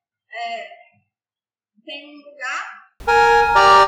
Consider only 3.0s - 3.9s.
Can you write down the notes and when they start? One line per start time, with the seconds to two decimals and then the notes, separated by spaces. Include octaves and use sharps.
3.08 A#4 G#5
3.56 G4 D5 A#5 F6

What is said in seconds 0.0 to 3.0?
é, tem um lugar